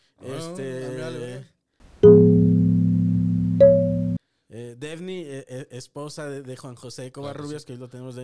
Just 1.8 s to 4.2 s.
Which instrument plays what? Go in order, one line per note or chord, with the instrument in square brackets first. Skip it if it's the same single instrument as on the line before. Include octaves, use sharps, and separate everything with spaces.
[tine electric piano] A2 F3 G#3 B3 [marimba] G#4
[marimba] C#5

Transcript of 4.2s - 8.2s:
eh, Devni, eh, eh, esposa de, de Juan José Covarrubias, que hoy lo tenemos de